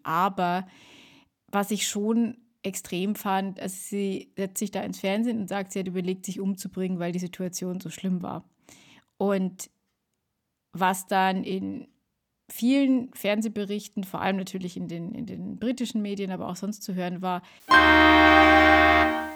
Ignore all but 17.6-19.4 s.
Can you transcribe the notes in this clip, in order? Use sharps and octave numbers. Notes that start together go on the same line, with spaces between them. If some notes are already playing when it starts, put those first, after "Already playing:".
D#2 D#4 F#4 F5 G5 C6 G6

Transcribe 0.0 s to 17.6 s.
Aber was ich schon extrem fand, also sie setzt sich da ins Fernsehen und sagt, sie hat überlegt, sich umzubringen, weil die Situation so schlimm war. Und was dann in vielen Fernsehberichten, vor allem natürlich in den, in den britischen Medien, aber auch sonst zu hören war,